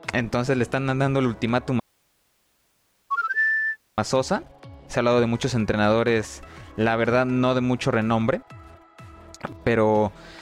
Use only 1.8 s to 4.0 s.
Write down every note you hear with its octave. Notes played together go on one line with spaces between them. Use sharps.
C#6
F6
E6
G6
A6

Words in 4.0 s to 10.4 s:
a Sosa. Se ha hablado de muchos entrenadores, la verdad no de mucho renombre, pero